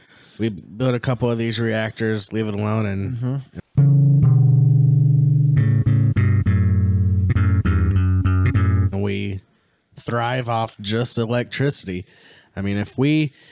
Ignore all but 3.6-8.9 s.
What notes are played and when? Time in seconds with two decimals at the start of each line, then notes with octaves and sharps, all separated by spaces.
3.77 C#3 E3
4.22 B2 D3
5.56 A2 C#3
5.86 A2 C#3
6.16 G2 B2
6.46 F#2 A2
7.30 B2
7.35 F#2 A2
7.65 E2 G2
7.95 F#2
8.25 F#2
8.45 B2
8.54 F#2 A2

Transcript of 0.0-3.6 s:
we build a couple of these reactors, leave it alone, and mm-hmm.